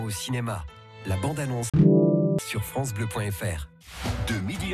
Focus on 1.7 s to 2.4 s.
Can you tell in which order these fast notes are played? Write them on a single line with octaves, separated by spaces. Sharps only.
D3 E3 G3 F3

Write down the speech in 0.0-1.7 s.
au cinéma. La bande-annonce